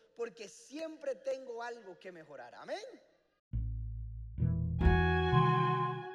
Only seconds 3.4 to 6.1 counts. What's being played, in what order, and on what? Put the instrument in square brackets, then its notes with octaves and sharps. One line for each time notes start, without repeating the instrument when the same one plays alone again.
[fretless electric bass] A1
E1 A#2 E3
[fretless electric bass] E2 [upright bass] E3 E4 [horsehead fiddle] F#4 G#5
[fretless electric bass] C3 D#3 G3 [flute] C6